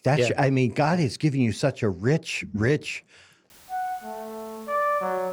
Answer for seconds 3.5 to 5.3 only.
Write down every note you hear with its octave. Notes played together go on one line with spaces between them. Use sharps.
F#5
A3
D5
F#3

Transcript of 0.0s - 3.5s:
that's Yeah. I mean, God has given you such a rich, rich